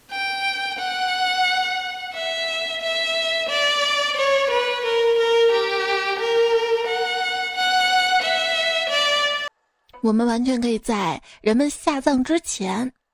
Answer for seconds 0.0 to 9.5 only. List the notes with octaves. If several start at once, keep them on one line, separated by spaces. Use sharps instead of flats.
G5
F#5
E5
E5
D5
C#5
B4
A#4
A#4
G4
A#4
F#5
F#5
E5
D5